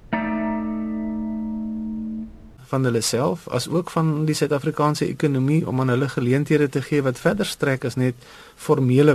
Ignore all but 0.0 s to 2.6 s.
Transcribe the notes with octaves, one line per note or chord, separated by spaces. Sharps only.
A3 D#4 D5 E5